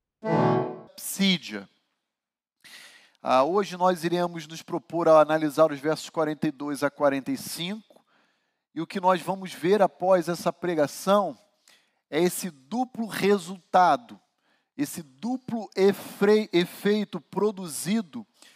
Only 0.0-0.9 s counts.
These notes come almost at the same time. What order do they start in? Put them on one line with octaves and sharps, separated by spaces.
A3 E3 D3 B2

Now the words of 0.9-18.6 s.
Psídia. Ah, hoje nós iremos nos propor a analisar os versos 42 a 45, e o que nós vamos ver após essa pregação é esse duplo resultado esse duplo efeito produzido